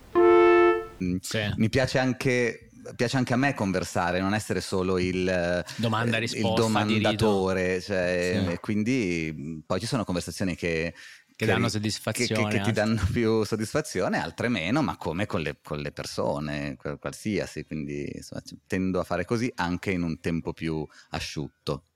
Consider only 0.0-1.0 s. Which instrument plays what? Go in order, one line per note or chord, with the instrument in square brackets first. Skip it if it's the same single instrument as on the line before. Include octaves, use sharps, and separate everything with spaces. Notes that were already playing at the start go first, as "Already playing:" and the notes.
[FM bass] F4 [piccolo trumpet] A4